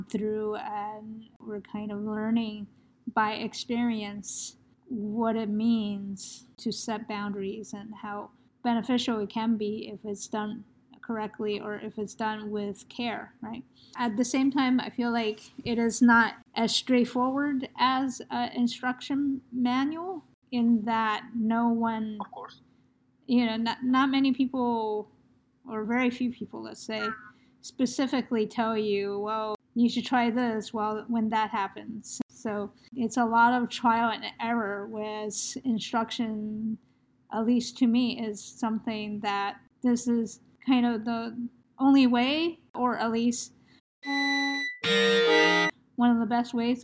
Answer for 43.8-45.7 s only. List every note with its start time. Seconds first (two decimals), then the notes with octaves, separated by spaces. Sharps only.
44.07 C#4 B6
44.85 F3 G3 A#4 A#6
45.27 D#4 G#4 B6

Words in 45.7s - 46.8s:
one of the best ways